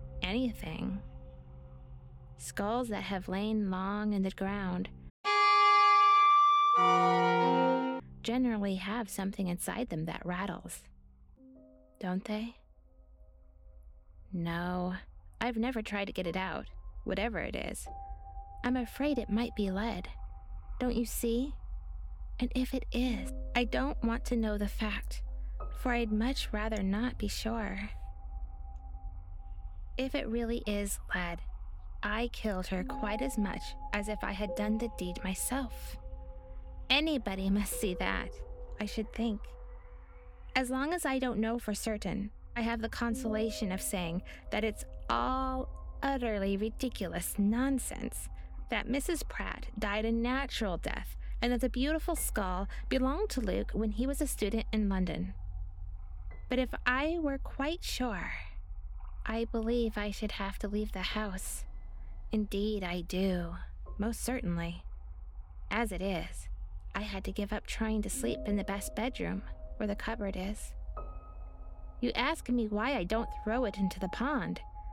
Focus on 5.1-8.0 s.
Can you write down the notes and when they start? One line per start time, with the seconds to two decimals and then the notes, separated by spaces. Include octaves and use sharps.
5.25 G#4 D6
6.76 F3 G4 A#4 F#5 B5
7.40 C4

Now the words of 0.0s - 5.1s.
anything. Skulls that have lain long in the ground